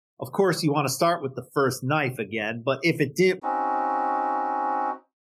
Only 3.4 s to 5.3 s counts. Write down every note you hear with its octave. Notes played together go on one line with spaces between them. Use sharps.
C4 C#4 D#4 F#4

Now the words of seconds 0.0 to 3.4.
of course, you want to start with the first knife again, but if it did,